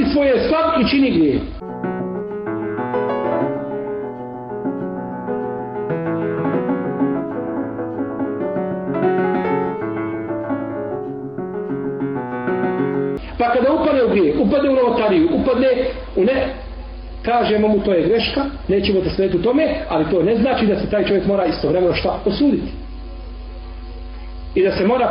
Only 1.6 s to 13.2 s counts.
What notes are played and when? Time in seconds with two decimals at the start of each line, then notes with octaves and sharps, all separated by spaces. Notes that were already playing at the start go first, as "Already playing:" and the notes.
Already playing: F#3 A4
1.69 B2
1.84 F#3
2.00 F#3
2.15 G#3
2.31 G#3
2.46 A2
2.62 G#3
2.77 B2
2.93 G#3 B4
3.09 B2 C#5
3.24 B2 D4
3.32 E4
3.40 C#3 D4
3.56 G#3
3.71 G#3
3.87 G#3
4.03 B2
4.19 B2
4.34 B2
4.49 G#3
4.65 F#3 C#4
4.81 F#3
4.96 B2
5.12 B2
5.27 G#3 B3
5.43 B2
5.59 B2
5.75 G#3
5.90 E3
6.06 A2
6.22 G#3
6.37 E3
6.45 C#4
6.53 F#3 B3
6.69 F#3 C#4
6.84 C#3 B3
7.00 C#3 C#4
7.15 G#3 E4
7.31 A2 B3
7.47 A2
7.56 C#4
7.63 A2
7.78 A2 B3
7.94 G#3 C#4
8.10 A2
8.19 G#3 C#4
8.40 F#3 D4
8.56 F#3
8.71 F#3
8.87 C#3
8.94 E4
9.02 F#3 F#4
9.18 F#3
9.24 G#4
9.34 F#3
9.44 A4
9.50 C#3
9.65 G#3
9.81 A2
9.96 A2
10.13 A2
10.28 A2 D4
10.44 A2
10.50 C#4
10.59 A2
10.70 D4
10.75 G#3
10.91 C#3 F#4
11.07 C#3
11.22 C#3
11.38 F#3
11.54 G#3
11.69 C#3
11.84 C#3
12.00 C#3
12.15 B2
12.32 B2
12.47 F#3
12.63 F#3
12.78 C#3
12.94 C#3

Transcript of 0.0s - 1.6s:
svoje slab i čini grijeh.